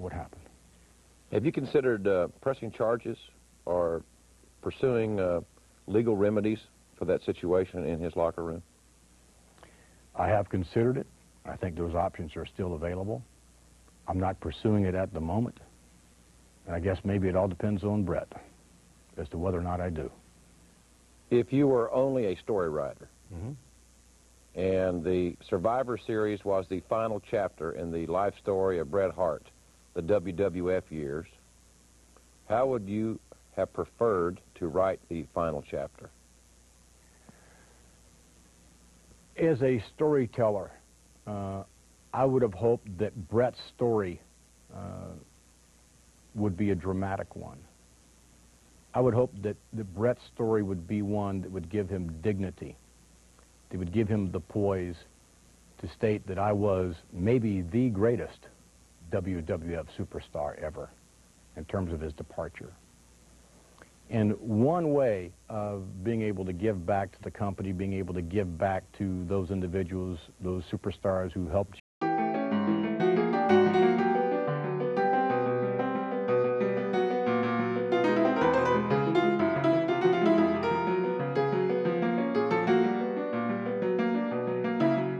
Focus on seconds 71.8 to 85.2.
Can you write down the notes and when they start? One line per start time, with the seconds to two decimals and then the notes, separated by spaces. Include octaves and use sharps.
72.01 E3 G4
72.18 A3
72.34 C#4
72.51 G#2
72.67 E3
72.83 A3
73.00 F3 F#4
73.16 A#3 G#4
73.33 D4 G4
73.49 G#2 F#4
73.66 F3
73.74 F#4
73.82 A#3
73.98 F#3 G4
74.15 B3
74.31 D4
74.47 D3
74.64 F#3
74.80 B3
74.97 G3 G4
75.13 C4
75.30 B2
75.46 B2
75.62 G3
75.79 C4
75.95 G3
76.11 B3
76.28 B2
76.44 B2
76.60 G3
76.77 B3
76.93 F#3 F#4
77.10 B3
77.26 A#2
77.43 A#2
77.59 F#3
77.76 B3
77.92 B2 F4
78.04 D#4
78.08 G#3
78.16 E4
78.25 C4
78.36 A#4
78.41 E2 B4
78.53 C5
78.57 B2
78.65 B4
78.74 G#3
78.90 C#3 G#4
79.07 E3
79.15 F4
79.22 G#3
79.39 F#2 E4
79.56 C#3
79.64 E4
79.72 E3
79.88 C3 F4
80.01 F3 F#4
80.13 F4
80.21 G#3 E4
80.38 F2 E4
80.54 C3
80.63 A#4
80.71 F3
80.87 F#3
81.04 B3
81.19 C#3
81.35 C#3 G#4
81.52 F#3
81.69 B3
81.85 F3
82.02 A#3
82.18 C#4
82.35 A#2 G#4
82.51 F3 A4
82.67 A#3 F#4
82.84 G3
83.00 B3
83.16 D4
83.33 A#2
83.49 G3
83.66 B3
83.82 F#3
83.99 A#3
84.14 D4
84.31 B2
84.47 F#3
84.64 A#3
84.80 C#3 E4
84.97 F#3